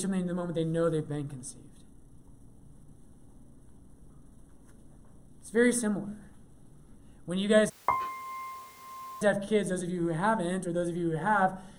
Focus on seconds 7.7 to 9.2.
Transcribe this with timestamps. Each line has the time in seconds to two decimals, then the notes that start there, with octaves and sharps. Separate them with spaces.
7.88 C6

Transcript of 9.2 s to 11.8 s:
have kids, those of you who haven't, or those of you who have,